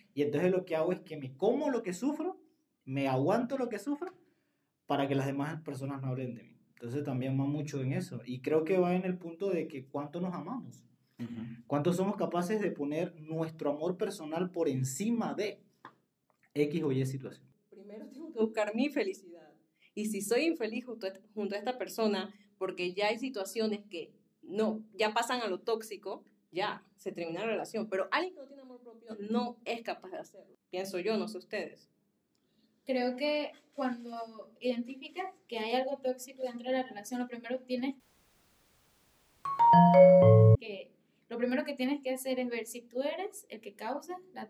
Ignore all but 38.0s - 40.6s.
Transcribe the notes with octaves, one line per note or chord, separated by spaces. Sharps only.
C#6
A#5
F3
C#5
A2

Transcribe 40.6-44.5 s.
que lo primero que tienes que hacer es ver si tú eres el que causa la